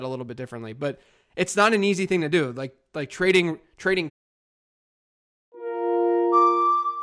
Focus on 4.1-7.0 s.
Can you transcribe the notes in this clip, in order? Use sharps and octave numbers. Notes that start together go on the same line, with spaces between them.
F4 A#4
D6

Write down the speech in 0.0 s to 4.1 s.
a little bit differently. But it's not an easy thing to do. Like like trading trading